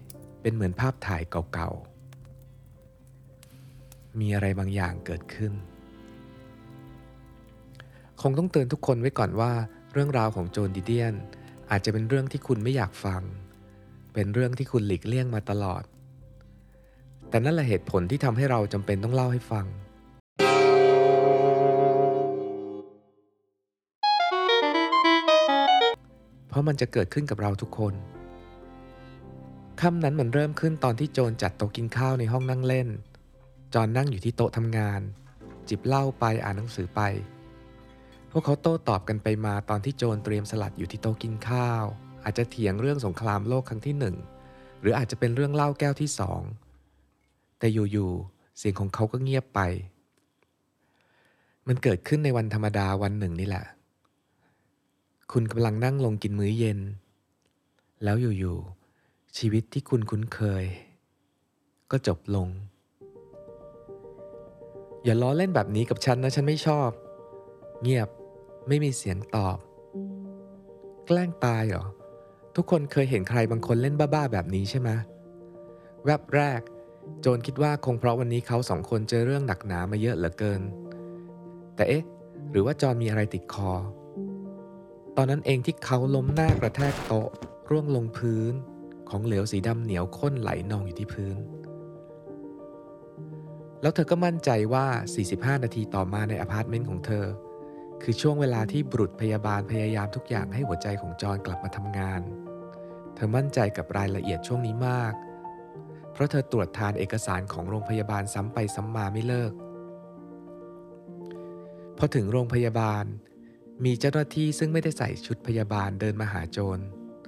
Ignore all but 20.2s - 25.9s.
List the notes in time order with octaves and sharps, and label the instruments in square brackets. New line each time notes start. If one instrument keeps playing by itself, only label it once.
[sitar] G#2 G4 [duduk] C#3
[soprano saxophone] G#5
F5
F#4
A#4
D4
E4
C6
E4
D#5
C#4
F#5
A#4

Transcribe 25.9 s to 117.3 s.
เพราะมันจะเกิดขึ้นกับเราทุกคนค่ำนั้นมันเริ่มขึ้นตอนที่โจนจัดโต๊ะกินข้าวในห้องนั่งเล่นจอนนั่งอยู่ที่โต๊ะทำงานจิบเหล้าไปอ่านหนังสือไปพวกเขาโต้ตอบกันไปมาตอนที่โจนเตรียมสลัดอยู่ที่โต๊ะกินข้าวอาจจะเถียงเรื่องสงครามโลกครั้งที่หนึ่งหรืออาจจะเป็นเรื่องเล่าแก้วที่สองแต่อยู่ๆเสียงของเขาก็เงียบไปมันเกิดขึ้นในวันธรรมดาวันหนึ่งนี่แหละคุณกำลังนั่งลงกินมื้อเย็นแล้วอยู่ๆชีวิตที่คุณคุ้นเคยก็จบลงอย่าล้อเล่นแบบนี้กับฉันนะ ฉันไม่ชอบเงียบไม่มีเสียงตอบแกล้งตายเหรอทุกคนเคยเห็นใครบางคนเล่นบ้าๆแบบนี้ใช่ไหมแวบแรกโจนคิดว่าคงเพราะวันนี้เขาสองคนเจอเรื่องหนักหนามาเยอะเหลือเกินแต่เอ๊ะหรือว่าจอนมีอะไรติดคอตอนนั้นเองที่เขาล้มหน้ากระแทกโต๊ะร่วงลงพื้นของเหลวสีดำเหนียวข้นไหลนองอยู่ที่พื้นแล้วเธอก็มั่นใจว่า 45 นาทีต่อมาในอพาร์ตเมนต์ของเธอ คือช่วงเวลาที่บุรุษพยาบาลพยายามทุกอย่างให้หัวใจของจอนกลับมาทำงานเธอมั่นใจกับรายละเอียดช่วงนี้มากเพราะเธอตรวจทานเอกสารของโรงพยาบาลซ้ำไปซ้ำมาไม่เลิกพอถึงโรงพยาบาลมีเจ้าหน้าที่ซึ่งไม่ได้ใส่ชุดพยาบาลเดินมาหาโจร